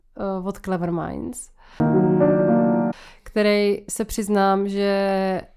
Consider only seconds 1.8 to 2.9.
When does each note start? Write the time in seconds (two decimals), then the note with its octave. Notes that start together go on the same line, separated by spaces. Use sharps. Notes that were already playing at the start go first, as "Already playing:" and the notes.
Already playing: D#3 A#3
1.93 F#3
2.20 D4
2.48 A#3